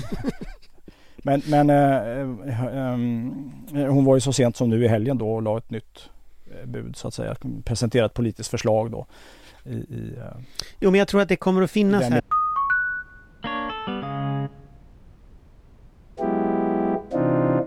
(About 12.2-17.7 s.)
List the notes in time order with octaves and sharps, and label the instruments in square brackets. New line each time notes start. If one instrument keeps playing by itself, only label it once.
[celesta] D#6
C#6
F#6
[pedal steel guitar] A#3 D4 C#5
A4
G3 B3
C#3 G#3 F5 D#6
[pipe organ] F#3 G#3 B3 E4 G4
C3 E3 C4 D4 D#4 F4